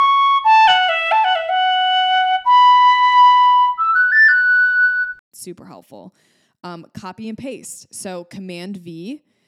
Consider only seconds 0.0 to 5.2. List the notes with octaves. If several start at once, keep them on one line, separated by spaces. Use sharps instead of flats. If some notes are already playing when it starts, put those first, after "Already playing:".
Already playing: C#6
A5
F#5
E5
A5
F#5
E5
F#5
B5
E6
F#6
A6
F#6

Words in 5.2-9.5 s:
Super helpful. Um, copy and paste. So Command V